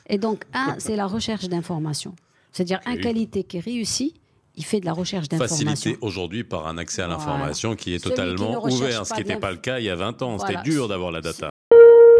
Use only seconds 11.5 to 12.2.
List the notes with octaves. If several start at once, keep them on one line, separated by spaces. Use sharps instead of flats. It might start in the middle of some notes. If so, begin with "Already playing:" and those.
A#4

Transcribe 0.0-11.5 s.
Et donc un, c'est la recherche d'informations. C'est-à-dire un qualité qui réussit il fait de la recherche d'informations. Facilité aujourd'hui par un accès à l'information qui est totalement ouvert, ce qui n'était pas le cas il y a 20 ans. C'était dur d'avoir la data.